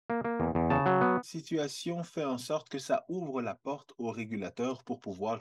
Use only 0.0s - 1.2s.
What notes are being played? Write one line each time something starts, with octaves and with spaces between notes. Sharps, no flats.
A#3
A#3
E2
E2
C#3 A5
F#3
B3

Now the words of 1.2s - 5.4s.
situation fait en sorte que ça ouvre la porte aux régulateurs pour pouvoir